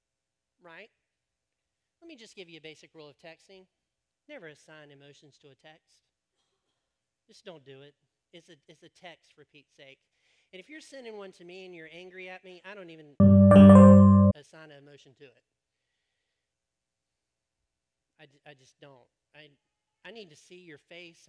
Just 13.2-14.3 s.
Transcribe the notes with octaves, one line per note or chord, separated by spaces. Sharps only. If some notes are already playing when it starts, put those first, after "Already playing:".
Already playing: G2 G3 D5
G2 G3 D5
D5
C5